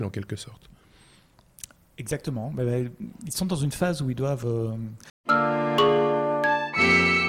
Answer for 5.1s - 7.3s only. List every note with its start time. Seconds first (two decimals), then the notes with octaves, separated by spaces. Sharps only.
5.29 D3 A#3 D4 F4 E6 F6
5.78 G#4 C#6 F#7
6.44 A5 G#6
6.76 F2 A#3 G4 E6 B6 C#7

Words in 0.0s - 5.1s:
en quelque sorte. Exactement. Ils sont dans une phase où ils doivent euh,